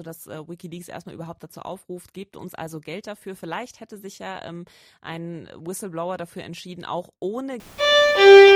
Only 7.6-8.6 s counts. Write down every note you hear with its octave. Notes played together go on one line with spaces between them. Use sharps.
D5
G4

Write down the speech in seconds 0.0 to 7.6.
dass äh, WikiLeaks erstmal überhaupt dazu aufruft, gebt uns also Geld dafür. Vielleicht hätte sich ja ähm, ein Whistleblower dafür entschieden, auch ohne